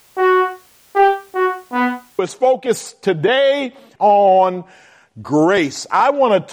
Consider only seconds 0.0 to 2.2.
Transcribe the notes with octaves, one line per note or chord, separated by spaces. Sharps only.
F#4
G4
F#4
B3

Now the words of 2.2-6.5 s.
is focus today on grace. I want to